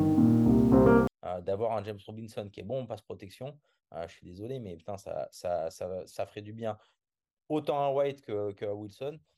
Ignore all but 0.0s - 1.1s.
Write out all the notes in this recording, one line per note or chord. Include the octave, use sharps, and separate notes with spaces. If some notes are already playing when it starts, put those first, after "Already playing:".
Already playing: G1 D#3
A#2
C2
C2 C4
A#3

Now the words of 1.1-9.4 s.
euh, d'avoir un James Robinson qui est bon en passe protection, euh, je suis désolé, mais putain, ça, ça, ça, ça, ferait du bien autant à White que, que Wilson.